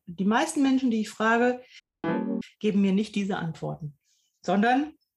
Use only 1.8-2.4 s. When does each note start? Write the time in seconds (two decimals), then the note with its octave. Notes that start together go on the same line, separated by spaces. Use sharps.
2.04 E3
2.08 F3 G3 A#3 C#4